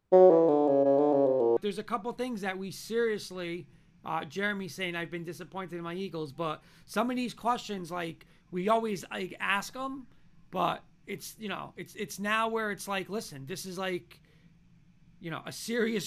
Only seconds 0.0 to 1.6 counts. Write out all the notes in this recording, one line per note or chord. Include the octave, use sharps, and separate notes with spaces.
F#3
E3
D3
C#3
C#3
D3
C#3
C3
A#2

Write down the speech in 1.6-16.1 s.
there's a couple things that we seriously. Uh, Jeremy saying I've been disappointed in my Eagles, but some of these questions, like we always like ask them, but it's you know it's it's now where it's like listen this is like you know a serious